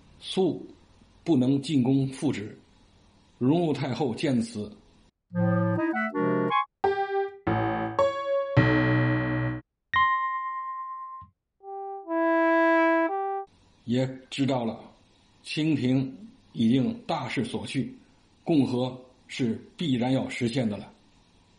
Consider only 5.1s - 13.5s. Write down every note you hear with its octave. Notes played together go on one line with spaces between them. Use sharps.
A2 F3
D#4 E4 D#5
A3 E5 F#5
C3 F3 G#3 D4 F#4 A#4
G#5 C6 C#6
G4
A1
C#5
B1
C6 A#6
G4
E4
G4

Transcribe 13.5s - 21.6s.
也知道了清廷已经大势所趋，共和是必然要实现的了。